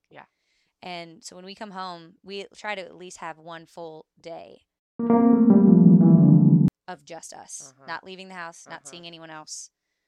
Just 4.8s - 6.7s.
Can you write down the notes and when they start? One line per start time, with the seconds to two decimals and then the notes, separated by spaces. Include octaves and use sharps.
4.99 A#3
5.10 A#3
5.16 C4
5.33 A3
5.50 G3
5.67 F3
5.84 E3
6.01 E3
6.18 D3